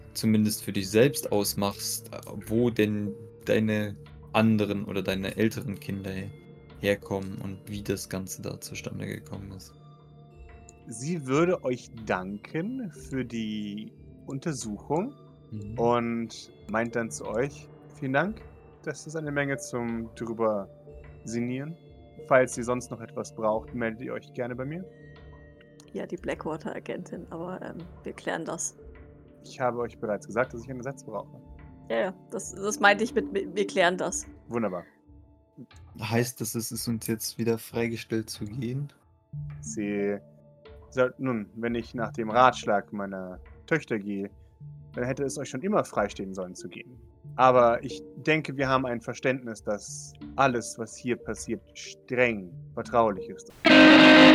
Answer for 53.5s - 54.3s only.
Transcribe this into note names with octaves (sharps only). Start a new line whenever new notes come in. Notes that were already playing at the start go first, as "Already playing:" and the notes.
E4
C4 D#4
C#4
C4 D#4
C4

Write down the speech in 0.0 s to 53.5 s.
zumindest für dich selbst ausmachst, wo denn deine anderen oder deine älteren Kinder herkommen und wie das Ganze da zustande gekommen ist. Sie würde euch danken für die Untersuchung Mhm. und meint dann zu euch, vielen Dank. Das ist eine Menge zum drüber sinnieren. Falls ihr sonst noch etwas braucht, meldet ihr euch gerne bei mir. Ja, die Blackwater-Agentin, aber ähm, wir klären das. Ich habe euch bereits gesagt, dass ich ein Gesetz brauche. Ja, ja, das, das meinte ich mit, mit, wir klären das. Wunderbar. Heißt das, es ist uns jetzt wieder freigestellt zu gehen? Sie sagt, nun, wenn ich nach dem Ratschlag meiner Töchter gehe, dann hätte es euch schon immer freistehen sollen zu gehen. Aber ich denke, wir haben ein Verständnis, dass alles, was hier passiert, streng vertraulich ist